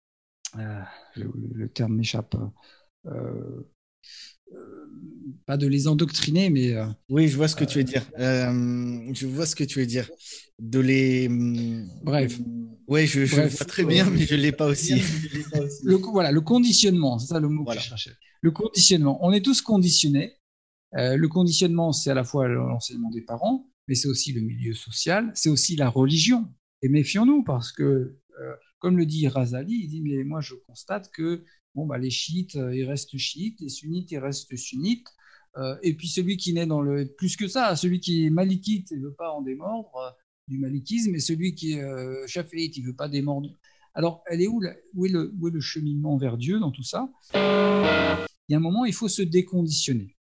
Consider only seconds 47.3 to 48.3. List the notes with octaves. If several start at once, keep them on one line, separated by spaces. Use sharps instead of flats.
G3 G#4 D5
F2 D#4 F#4 A#4 E5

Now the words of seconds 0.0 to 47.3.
euh, le, terme m'échappe, euh, pas de les endoctriner, mais... oui, je vois ce que tu veux dire. je vois ce que tu veux dire. De les... Bref. Oui, je, je vois très bien, mais je ne l'ai pas aussi. le, voilà, le conditionnement, c'est ça le mot que je cherchais. Le conditionnement. On est tous conditionnés euh, le conditionnement, c'est à la fois l'enseignement des parents, mais c'est aussi le milieu social, c'est aussi la religion. Et méfions-nous parce que, euh, comme le dit Razali, il dit, mais moi je constate que bon, bah, les chiites, euh, ils restent chiites, les sunnites, ils restent sunnites. et puis celui qui naît dans le... Plus que ça, celui qui est malikite, il ne veut pas en démordre du malikisme, et celui qui est euh, il veut pas démordre. Alors, elle est où, où est le cheminement vers Dieu dans tout ça?